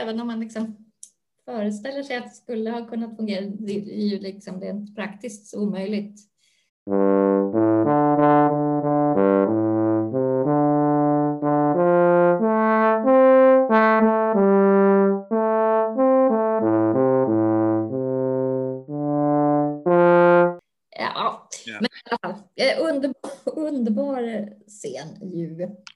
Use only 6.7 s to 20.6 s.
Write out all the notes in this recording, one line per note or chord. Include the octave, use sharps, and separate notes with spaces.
G2
A2
D3
D3
D3
D3
G2
A2
C3
D3
D3
F3
A3
C4
A3
A3
G3
A3
C4
A3
A2
C3
A2
C3
D3
F3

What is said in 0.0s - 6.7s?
även om man liksom föreställer sig att det skulle ha kunnat fungera. Det är ju liksom rent praktiskt omöjligt